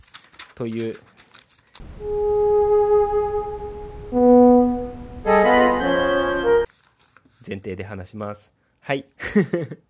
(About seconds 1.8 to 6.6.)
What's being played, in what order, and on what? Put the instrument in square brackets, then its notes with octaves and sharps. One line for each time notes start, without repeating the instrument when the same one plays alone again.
[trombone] G#4
B3
[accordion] G3 G#4 A4 [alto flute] D#5
[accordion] B3 F4 B5
[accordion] F3 G6 [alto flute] C#4
[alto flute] A#4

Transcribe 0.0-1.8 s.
という